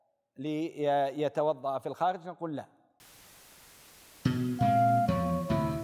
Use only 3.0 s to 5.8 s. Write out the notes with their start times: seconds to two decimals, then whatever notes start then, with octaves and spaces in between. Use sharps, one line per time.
4.25 B2
4.60 A#2 G#3 C4 F5
5.08 E2 F3 C#5
5.50 D2 A2 C3 E4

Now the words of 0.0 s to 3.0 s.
ليتوضأ في الخارج نقول لا.